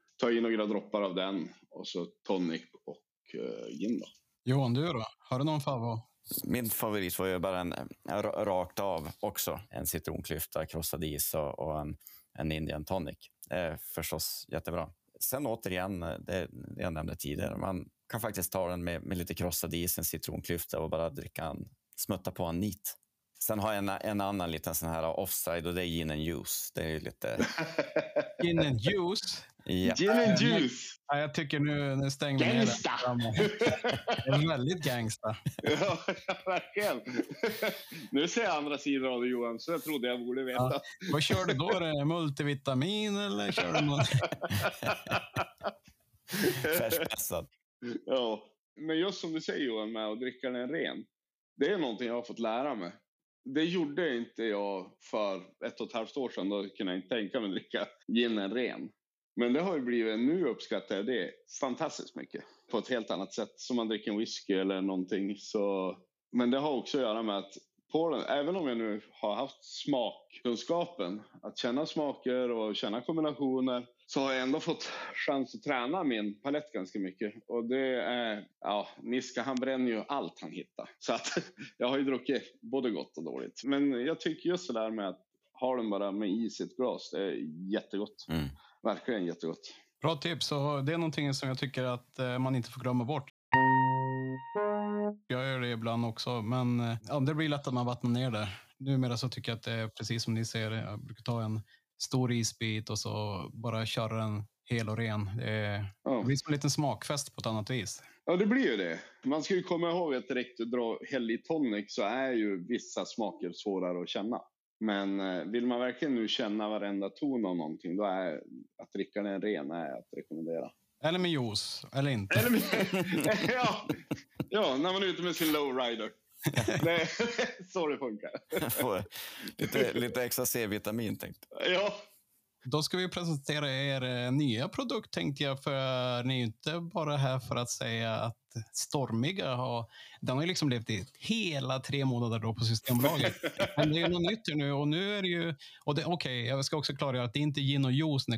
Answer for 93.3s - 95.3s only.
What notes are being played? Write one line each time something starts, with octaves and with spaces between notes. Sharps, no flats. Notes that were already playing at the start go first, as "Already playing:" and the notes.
C3 A#5
G#3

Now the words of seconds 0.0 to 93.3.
ta i några droppar av den och så tonic och uh, gin. Då. Johan, du då? Har du någon favorit? Min favorit var ju bara en, en rakt av också. En citronklyfta, krossad is och, och en, en Indian tonic. Det är förstås jättebra. Sen återigen, det, det jag nämnde tidigare, man kan faktiskt ta den med, med lite krossad is, en citronklyfta och bara dricka en, smutta på en nit. Sen har jag en, en annan liten sån här offside och det är gin and juice. Det är lite... Gin and juice? Ja. Gin and juice! Ja, jag tycker nu, nu stänger vi ner Gangsta! det. Det är väldigt gangsta. Ja, verkligen. Nu ser jag andra sidan av det Johan, så jag trodde jag borde veta. Ja. Vad kör du då? Är det multivitamin eller kör du något? Färskpressad. Ja. Men just som du säger Johan, med att dricka den ren. Det är någonting jag har fått lära mig. Det gjorde inte jag för ett och ett halvt år sedan. Då kunde jag inte tänka mig att dricka ginen ren. Men det har ju blivit, nu uppskattar jag det fantastiskt mycket. På ett helt annat sätt. Som man dricker en whisky eller någonting. Så... Men det har också att göra med att Polen, även om jag nu har haft smakkunskapen, att känna smaker och känna kombinationer, så har jag ändå fått chans att träna min palett ganska mycket. Och det är, ja, Niska han bränner ju allt han hittar. Så att jag har ju druckit både gott och dåligt. Men jag tycker just det där med att ha den bara med is i ett glas, det är jättegott. Mm. Verkligen jättegott. Bra tips. Och det är någonting som jag tycker att eh, man inte får glömma bort.